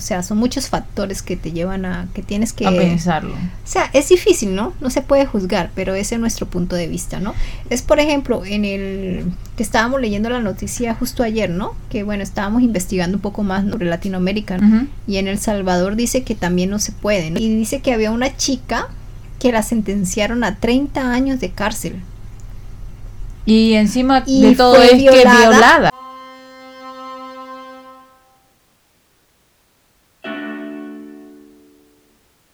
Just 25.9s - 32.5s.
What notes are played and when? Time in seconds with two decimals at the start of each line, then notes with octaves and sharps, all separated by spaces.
25.92 C4 C6
30.24 A3 D4 F#4 E5